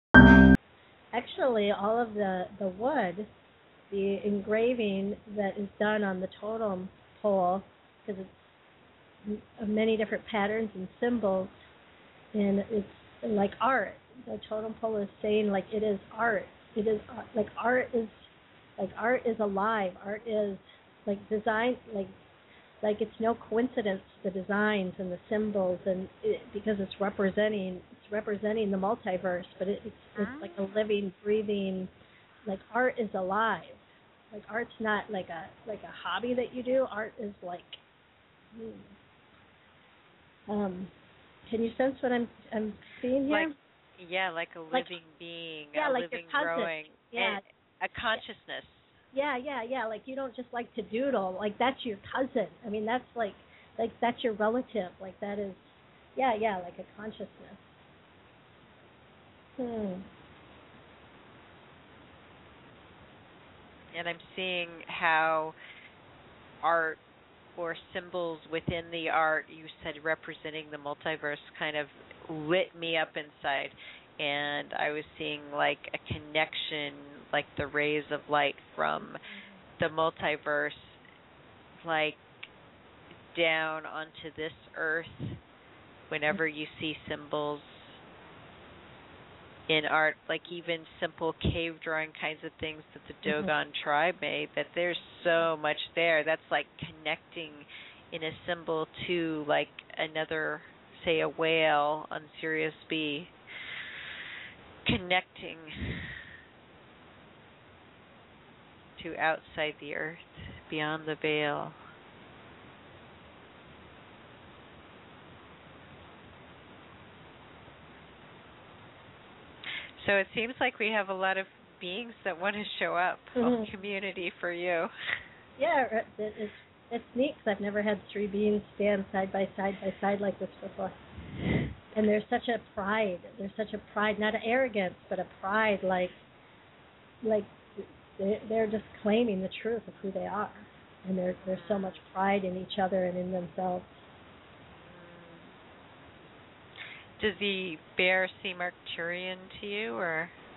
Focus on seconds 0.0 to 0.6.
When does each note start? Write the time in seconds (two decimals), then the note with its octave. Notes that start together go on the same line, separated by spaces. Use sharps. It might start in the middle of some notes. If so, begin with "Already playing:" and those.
0.14 C2 G6